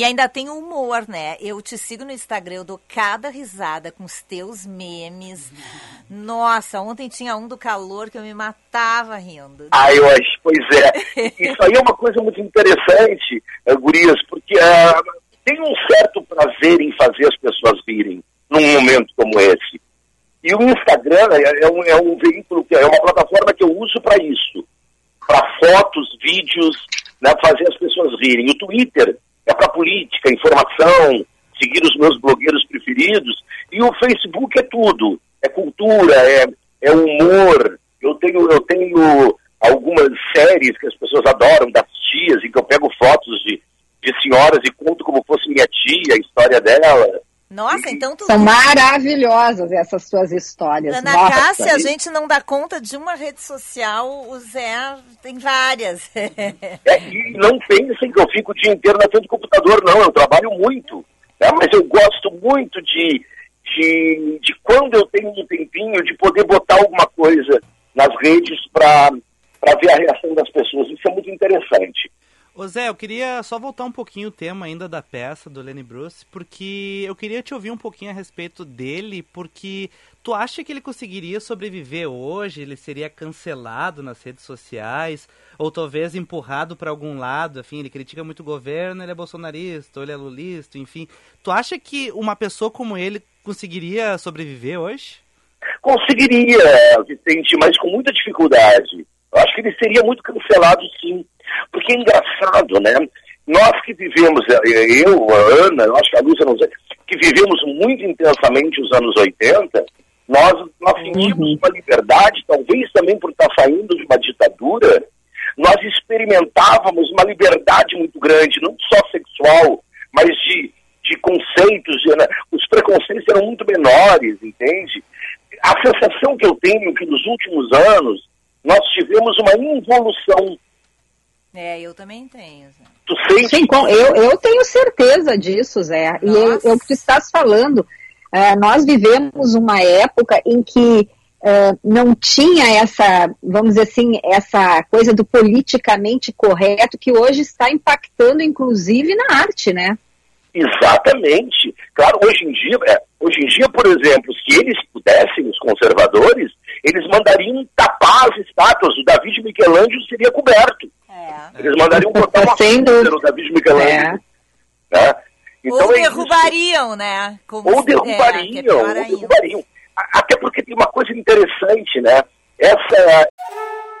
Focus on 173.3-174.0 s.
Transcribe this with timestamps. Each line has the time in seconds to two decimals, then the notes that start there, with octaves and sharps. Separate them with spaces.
173.39 F#5
173.44 A#5
173.50 G#4
173.55 A4